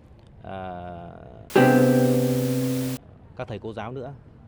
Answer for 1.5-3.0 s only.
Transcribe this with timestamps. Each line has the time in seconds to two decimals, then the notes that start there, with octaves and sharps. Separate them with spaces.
1.56 C3 B3 C4 D4 G4 G#4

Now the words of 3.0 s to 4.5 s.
các thầy cô giáo nữa